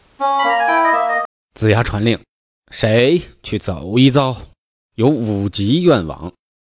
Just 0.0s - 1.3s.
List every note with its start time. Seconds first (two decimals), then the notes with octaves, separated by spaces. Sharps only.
0.20 C#4
0.39 B5
0.44 A#3
0.49 A#5
0.59 G#5
0.68 E4 G5
0.84 D#5
0.93 A#3 E5
1.09 D#5